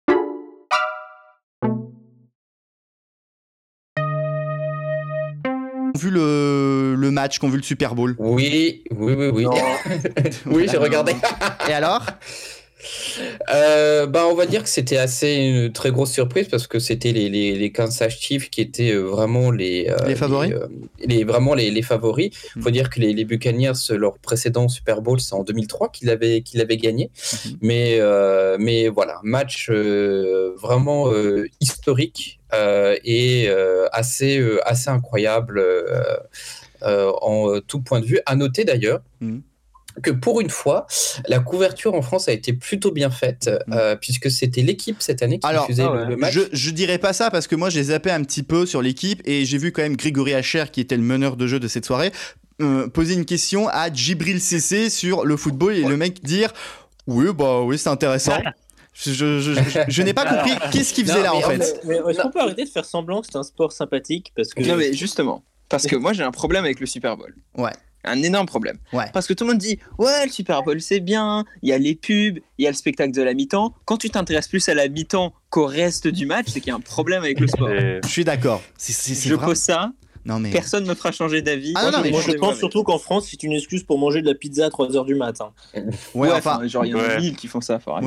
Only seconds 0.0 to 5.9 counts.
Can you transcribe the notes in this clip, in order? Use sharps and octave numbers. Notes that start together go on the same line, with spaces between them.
D4 F4 F#4 G#4 A4 B5
D#5 F#5 B5 D6 E6 F6
B2 A3
D3 D#5
C4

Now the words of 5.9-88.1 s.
vu le, le match, qui ont vu le Super Bowl? Oui, oui, oui, oui. oui, j'ai regardé. Et alors? Euh, bah, on va dire que c'était assez une très grosse surprise parce que c'était les, les, les Kansas Chiefs qui étaient euh, vraiment les, euh, Les favoris euh, les, vraiment les, les favoris. Faut dire que les, les Buccaneers, leur précédent Super Bowl, c'est en 2003 qu'ils avaient, qu'ils avaient gagné. Mais, euh, mais voilà, match euh, vraiment euh, historique euh, et euh, assez, euh, assez incroyable euh, euh, en euh, tout point de vue. À noter d'ailleurs Mhm. Que pour une fois, la couverture en France a été plutôt bien faite, euh, puisque c'était l'équipe cette année qui Alors, diffusait ah le- ouais. le match. Je, je dirais pas ça parce que moi j'ai zappé un petit peu sur l'équipe et j'ai vu quand même Grégory Hacher qui était le meneur de jeu de cette soirée euh, poser une question à Djibril Cissé sur le football et le mec dire oui bah oui c'est intéressant. Je, je, je, je- je n'ai pas compris qu'est-ce qu'il faisait Non, là en fait. Mais est-ce qu'on peut arrêter de faire semblant que c'est un sport sympathique parce que Non, mais justement, parce que moi j'ai un problème avec le Super Bowl. Ouais. Un énorme problème. Ouais. Parce que tout le monde dit Ouais, le Super Bowl c'est bien, il y a les pubs, il y a le spectacle de la mi-temps. Quand tu t'intéresses plus à la mi-temps qu'au reste du match, c'est qu'il y a un problème avec le sport. Je suis d'accord. Je vrai. pose ça, Non mais. personne ne me fera changer d'avis. Ah non, non, mais moi je pense avec. surtout qu'en France c'est une excuse pour manger de la pizza à 3h du matin. Ouais, Ouais, enfin. genre il y en a Ouais. mille qui font ça. faut arrêter.